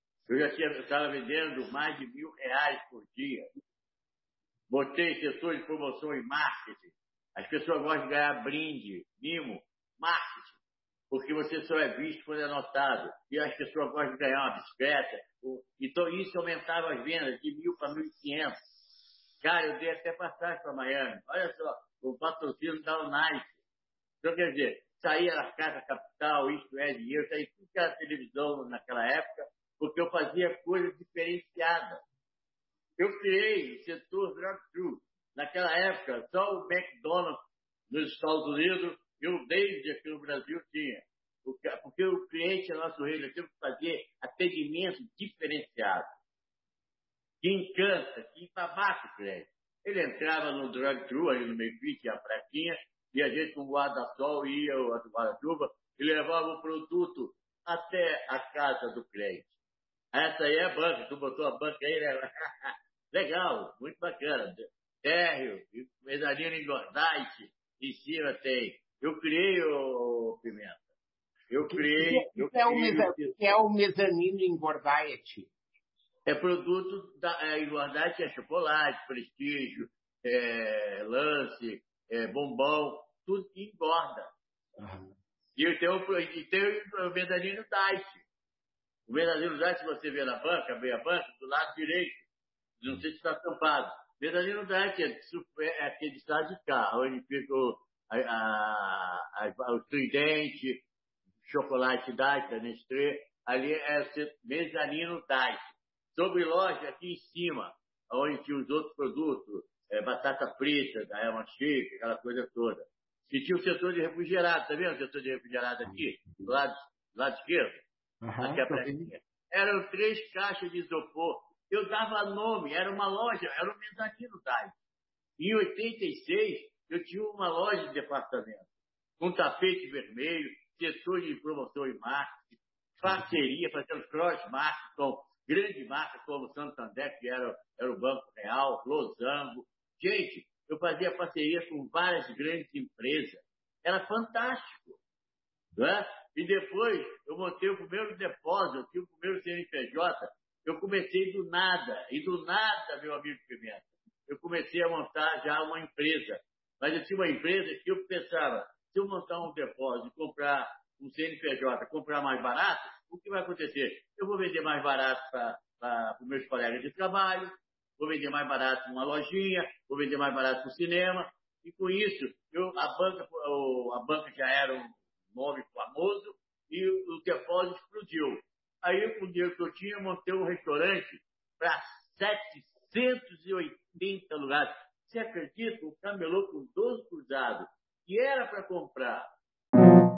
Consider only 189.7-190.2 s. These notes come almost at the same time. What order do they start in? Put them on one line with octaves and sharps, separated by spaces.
B2 F#3 F3